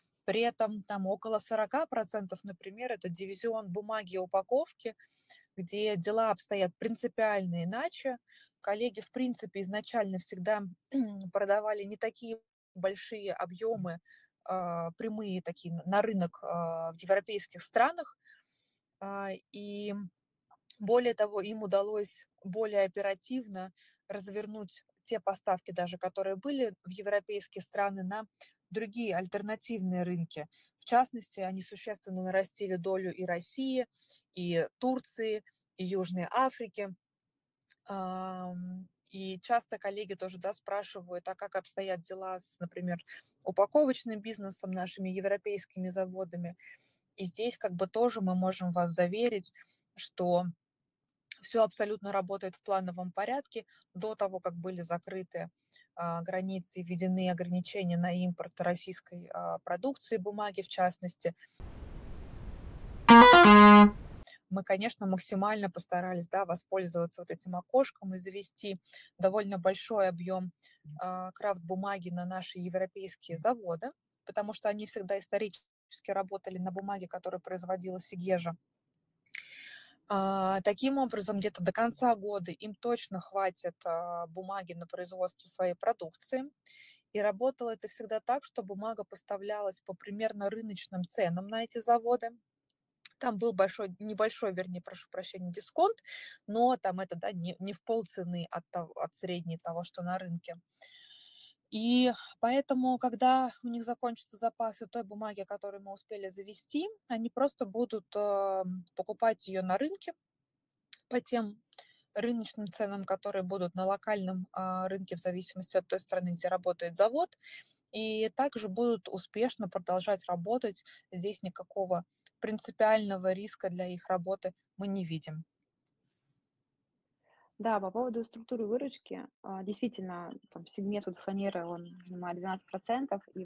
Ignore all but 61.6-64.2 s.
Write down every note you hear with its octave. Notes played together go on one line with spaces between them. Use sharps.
A#3
B4
F4
G#3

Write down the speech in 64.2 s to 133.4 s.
мы, конечно, максимально постарались да, воспользоваться вот этим окошком и завести довольно большой объем а, крафт-бумаги на наши европейские заводы, потому что они всегда исторически работали на бумаге, которая производила Сигежа. А, таким образом, где-то до конца года им точно хватит а, бумаги на производство своей продукции. И работало это всегда так, что бумага поставлялась по примерно рыночным ценам на эти заводы. Там был большой, небольшой, вернее, прошу прощения, дисконт, но там это да, не, не в полцены от, от средней того, что на рынке. И поэтому, когда у них закончатся запасы той бумаги, которую мы успели завести, они просто будут эм, покупать ее на рынке по тем рыночным ценам, которые будут на локальном а, рынке в зависимости от той страны, где работает завод, и также будут успешно продолжать работать. Здесь никакого принципиального риска для их работы мы не видим. Да, по поводу структуры выручки, а, действительно, там сегмент вот фанеры, он занимает 12%, и